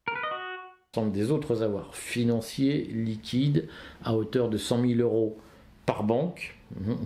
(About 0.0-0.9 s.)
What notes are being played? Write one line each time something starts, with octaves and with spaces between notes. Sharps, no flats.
A#4
B4
D#5
F#4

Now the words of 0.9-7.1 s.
des autres avoirs financiers, liquides, à hauteur de 100 000 euros par banque, Mhm.